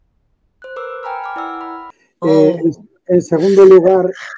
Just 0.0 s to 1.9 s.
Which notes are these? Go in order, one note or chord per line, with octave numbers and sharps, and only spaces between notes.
C5 F#6
A#4 B4 D6 E6
G5 G#5 A#5 B5 F6
D6 F6
E4 D5 F#5 E6
B5